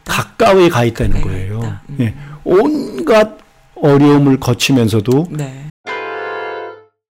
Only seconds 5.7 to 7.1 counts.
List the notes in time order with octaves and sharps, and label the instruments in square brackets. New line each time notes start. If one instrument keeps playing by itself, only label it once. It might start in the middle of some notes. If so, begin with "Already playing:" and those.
[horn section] G#2 A4 F5 [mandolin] F4 G4 B4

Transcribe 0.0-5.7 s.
가까이 가 있다는 거예요. 있다. 음. 예. 온갖 어려움을 거치면서도 네.